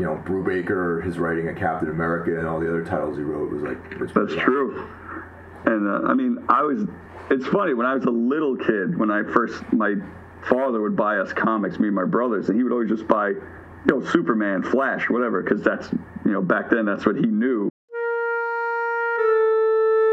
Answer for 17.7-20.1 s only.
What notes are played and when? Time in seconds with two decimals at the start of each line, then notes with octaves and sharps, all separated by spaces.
17.91 A#4
19.18 A4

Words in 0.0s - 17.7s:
You know, Brubaker, his writing of Captain America and all the other titles he wrote was like That's true. And uh, I mean, I was. It's funny when I was a little kid. When I first, my father would buy us comics, me and my brothers, and he would always just buy, you know, Superman, Flash, whatever, because that's, you know, back then that's what he knew.